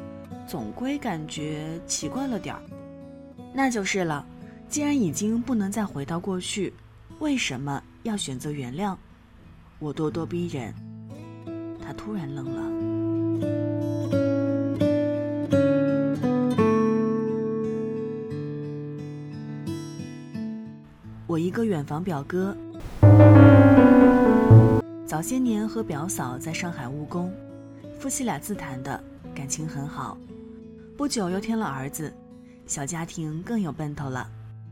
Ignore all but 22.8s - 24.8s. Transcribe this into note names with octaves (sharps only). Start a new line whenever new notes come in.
G#2 D4
D4
C#4
C4
B3
B3
A3
A2 A3